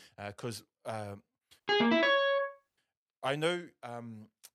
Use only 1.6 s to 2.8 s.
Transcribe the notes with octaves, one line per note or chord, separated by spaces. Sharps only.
G#4
A#3
E4
C#5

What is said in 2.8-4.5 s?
I know um,